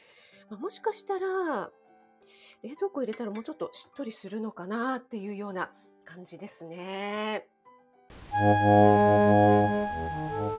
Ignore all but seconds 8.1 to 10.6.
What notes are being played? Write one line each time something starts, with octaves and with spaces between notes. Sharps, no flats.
G#2 G#5
G#2
G#3
G#2
G#2
G#3
G#3
E2
D#3
G#2 A4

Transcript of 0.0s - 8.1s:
もしかしたら冷蔵庫入れたらもうちょっとしっとりするのかなっていうような感じですね。